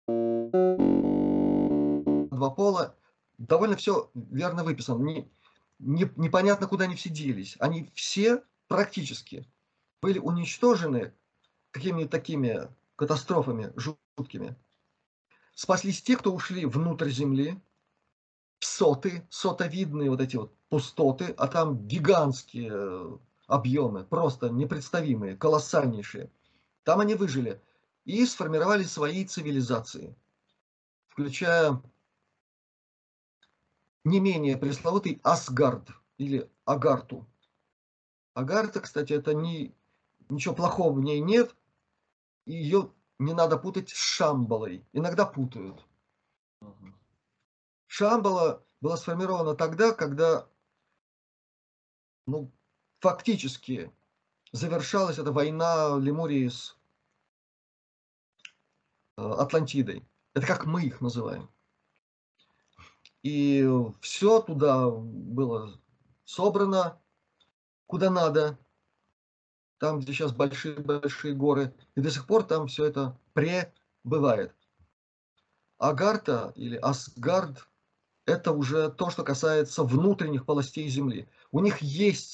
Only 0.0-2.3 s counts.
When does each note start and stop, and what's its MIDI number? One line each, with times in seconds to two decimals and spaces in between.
0.08 0.44 46
0.53 0.72 54
0.77 1.00 30
1.03 1.65 31
1.69 1.97 38
2.06 2.20 38